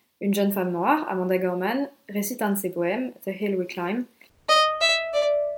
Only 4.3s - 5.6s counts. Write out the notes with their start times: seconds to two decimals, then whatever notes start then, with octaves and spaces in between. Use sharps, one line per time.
4.49 D#5
4.81 E5
5.13 D5